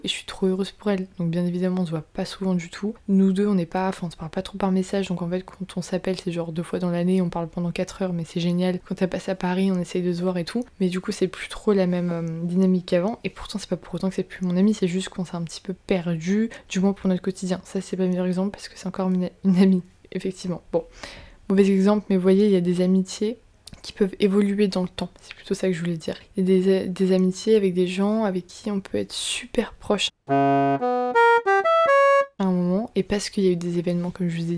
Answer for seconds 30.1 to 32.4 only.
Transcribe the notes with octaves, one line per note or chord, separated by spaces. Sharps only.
C#3
B3
A#4
G4
E5
C#5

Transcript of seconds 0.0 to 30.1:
Et je suis trop heureuse pour elle donc bien évidemment on se voit pas souvent du tout. Nous deux on n'est pas, enfin on se parle pas trop par message, donc en fait quand on s'appelle c'est genre deux fois dans l'année, on parle pendant 4 heures, mais c'est génial. Quand elle passe à Paris on essaye de se voir et tout, mais du coup c'est plus trop la même euh, dynamique qu'avant, et pourtant c'est pas pour autant que c'est plus mon ami, c'est juste qu'on s'est un petit peu perdu, du moins pour notre quotidien. Ça c'est pas le meilleur exemple parce que c'est encore une, une amie, effectivement. Bon, mauvais exemple, mais vous voyez il y a des amitiés qui peuvent évoluer dans le temps. C'est plutôt ça que je voulais dire. Il y a des, amitiés avec des gens avec qui on peut être super proche